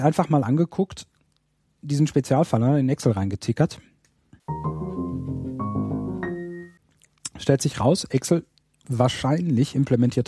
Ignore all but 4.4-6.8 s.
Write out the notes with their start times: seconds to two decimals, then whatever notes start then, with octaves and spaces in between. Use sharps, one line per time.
4.48 D#2 A#5
4.64 D#2 C6
4.81 F#3
4.96 F2
5.12 F1
5.28 F1
5.44 C3
5.59 G#2 C#6
5.75 G#1
5.91 G#1
6.07 F#3
6.23 F3 A#6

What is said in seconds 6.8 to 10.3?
Stellt sich raus, Excel wahrscheinlich implementiert